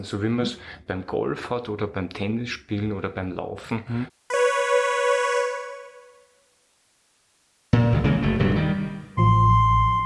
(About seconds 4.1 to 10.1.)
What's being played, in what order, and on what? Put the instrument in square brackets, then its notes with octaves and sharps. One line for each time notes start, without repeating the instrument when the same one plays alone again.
[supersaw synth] B4 C#5
[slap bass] A#2
C#2 D#3
C#3 E3 G#3 A#3
F#1 A3
D#1 G2 C3 F#3
D#3 G3
[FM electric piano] A1 F3 [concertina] C6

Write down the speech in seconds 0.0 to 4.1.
So wie man es beim Golf hat oder beim Tennisspielen oder beim Laufen, mhm.